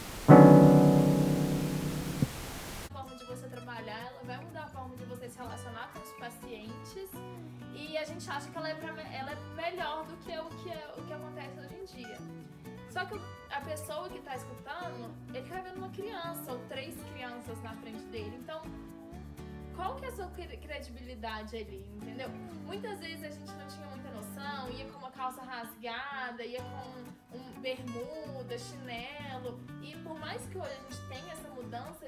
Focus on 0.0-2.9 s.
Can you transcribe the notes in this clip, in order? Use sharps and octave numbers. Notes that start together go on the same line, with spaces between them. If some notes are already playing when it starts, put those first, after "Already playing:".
D3 D#3 F#3 B3 C#4 D4